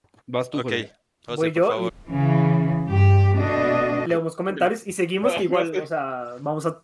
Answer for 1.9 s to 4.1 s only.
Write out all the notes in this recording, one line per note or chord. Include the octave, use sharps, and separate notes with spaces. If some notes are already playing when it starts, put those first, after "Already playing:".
C#3 E3
G2 G4
B2 A3 D4 D#5